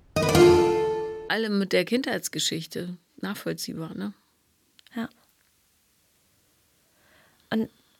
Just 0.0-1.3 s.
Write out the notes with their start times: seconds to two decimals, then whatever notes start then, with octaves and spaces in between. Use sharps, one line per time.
0.16 D#5
0.22 B4
0.29 D5
0.35 F4
0.41 A4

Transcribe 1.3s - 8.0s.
allem mit der Kindheitsgeschichte nachvollziehbar, ne? Ja. Und